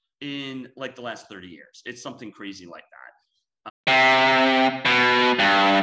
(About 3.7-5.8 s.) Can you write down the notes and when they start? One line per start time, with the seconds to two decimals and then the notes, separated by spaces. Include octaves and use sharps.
3.88 C3
4.86 B2
5.39 G2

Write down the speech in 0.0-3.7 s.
in like the last 30 years. It's something crazy like that.